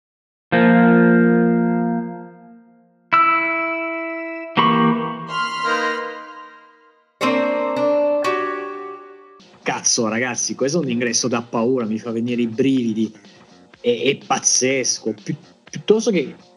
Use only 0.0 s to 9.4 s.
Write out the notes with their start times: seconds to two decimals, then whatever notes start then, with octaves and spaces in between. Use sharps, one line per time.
0.52 F3 A#3
3.13 E4 E6
4.57 E3 A#3 G4 B5 C#6
5.30 B5 C6 F6
5.65 A#3 D#4 B4
7.21 A#3 C4 D4 C5 C#5
7.76 D4
8.24 F#4 G4 C#5